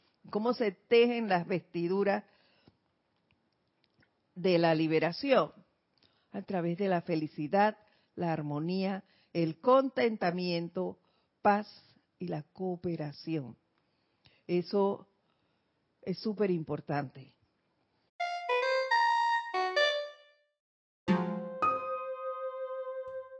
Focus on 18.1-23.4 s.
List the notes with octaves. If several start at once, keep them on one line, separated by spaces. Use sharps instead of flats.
F5
B4
C5
A#5
F#4
D5
F3 F#3 G#3 C5
D#6